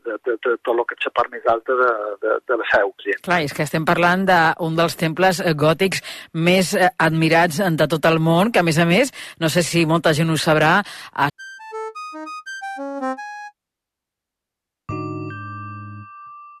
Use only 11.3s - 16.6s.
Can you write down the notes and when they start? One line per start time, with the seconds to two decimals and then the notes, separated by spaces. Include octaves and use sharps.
11.39 G6
11.59 A5
11.72 A4
11.95 D#6
12.14 D#4
12.26 D#6
12.46 G6
12.62 G5
12.78 C#4
13.01 C4
13.18 G#5
14.89 G#2 D3 D4 D#4 F#4 D6
15.30 G6